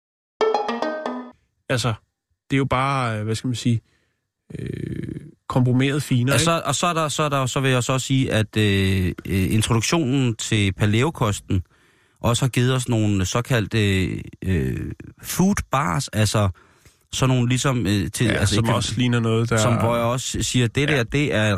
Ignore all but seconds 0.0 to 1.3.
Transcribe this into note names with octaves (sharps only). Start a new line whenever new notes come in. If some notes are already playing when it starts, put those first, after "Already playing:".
A4
G#5
A#3
D#4
B3